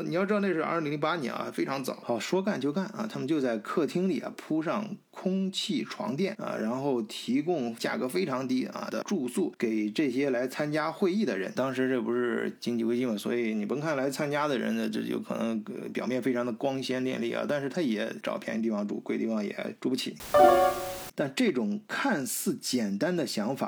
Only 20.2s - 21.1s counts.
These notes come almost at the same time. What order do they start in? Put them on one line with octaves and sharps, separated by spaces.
D5 F#4 F4 C#5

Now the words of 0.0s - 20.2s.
你要知道那是二零零八年啊，非常早。好，说干就干啊，他们就在客厅里啊铺上空气床垫啊，然后提供价格非常低啊的住宿给这些来参加会议的人。当时这不是经济危机嘛，所以你甭看来参加的人呢，这就可能表面非常的光鲜亮丽啊，但是他也找便宜地方住，贵地方也住不起。